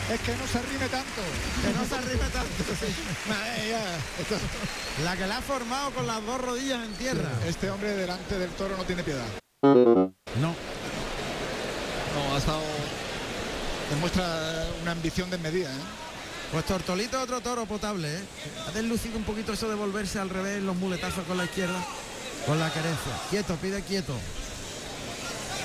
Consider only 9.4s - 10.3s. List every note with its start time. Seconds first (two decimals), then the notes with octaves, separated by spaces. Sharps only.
9.64 C#3
9.75 B2
9.85 A#2
9.95 F#2